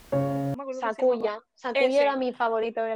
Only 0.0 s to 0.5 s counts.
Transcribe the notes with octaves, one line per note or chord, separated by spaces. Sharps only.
C#3 C#5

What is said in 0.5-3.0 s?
me acuerdo. Sakuya. Sakuya Ese. era mi favorito de